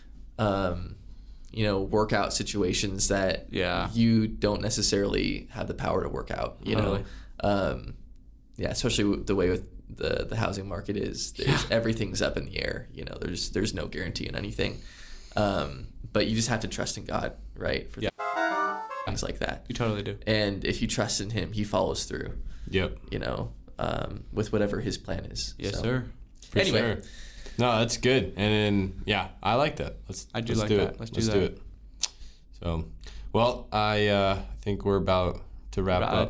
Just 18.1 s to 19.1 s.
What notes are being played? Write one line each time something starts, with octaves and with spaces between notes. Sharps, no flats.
G#4 C5 E5 F5
E4 F5 F#5 A#5
G3 D#4 D5 F#5
A4
C5 C#5